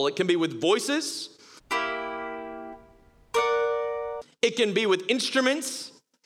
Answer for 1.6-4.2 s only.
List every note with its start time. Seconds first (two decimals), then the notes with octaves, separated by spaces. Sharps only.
1.71 A#3 E4 G4
3.34 A#4 D5 F#5